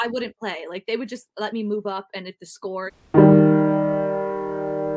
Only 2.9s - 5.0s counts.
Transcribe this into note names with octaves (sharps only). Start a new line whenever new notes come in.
D#3 G3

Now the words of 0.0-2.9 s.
I wouldn't play. Like they would just let me move up, and if the score,